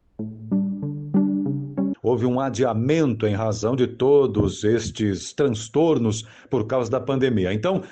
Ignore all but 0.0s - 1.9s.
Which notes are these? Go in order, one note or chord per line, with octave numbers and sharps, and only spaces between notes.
A2
G3 D4
D3
G3 D4
C#3
G3 C#4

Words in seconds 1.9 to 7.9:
houve um adiamento em razão de todos estes transtornos por causa da pandemia. Então,